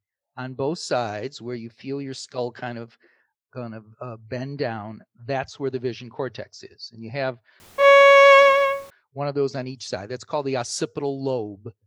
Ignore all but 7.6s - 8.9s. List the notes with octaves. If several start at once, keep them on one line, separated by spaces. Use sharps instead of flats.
C#5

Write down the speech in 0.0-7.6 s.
on both sides, where you feel your skull kind of kind of uh, bend down, that's where the vision cortex is. And you have